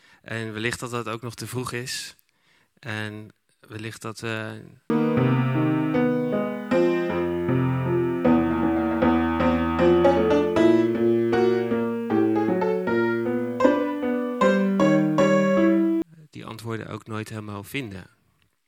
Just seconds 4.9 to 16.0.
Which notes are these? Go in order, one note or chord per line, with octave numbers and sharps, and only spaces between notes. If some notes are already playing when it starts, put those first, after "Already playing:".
Already playing: D#3 A#3 B3
C3
D#3
B3
G#3
F3 C4
F2
C3
F3
E2 B3
A#3
E3
A#3
A#3
E2 B3
E2 C4
F3 C4
C#4
A3
D4
A#2 E4
A#2
A#3 F#4
A#3
A2 G4
G#4
F#3
A4
A#2 A#4
B3
C5
D4 B4
B3
G3 C5
D#3 C#5
G3 C#5
E4